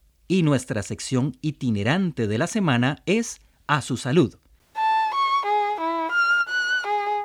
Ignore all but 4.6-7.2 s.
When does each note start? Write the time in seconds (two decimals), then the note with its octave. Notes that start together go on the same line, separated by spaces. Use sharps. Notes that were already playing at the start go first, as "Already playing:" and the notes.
4.77 A5
5.15 C#6
5.46 G#4
5.81 E4
6.12 F6
6.49 F#6
6.87 G#4